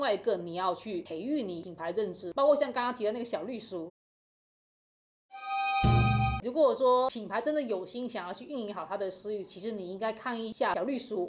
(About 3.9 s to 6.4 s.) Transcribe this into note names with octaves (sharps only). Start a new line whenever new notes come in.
G5 D#6
C#2 A#2 G#3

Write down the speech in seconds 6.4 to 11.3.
如果说品牌真的有心想要去运营好它的私域，其实你应该看一下小绿书。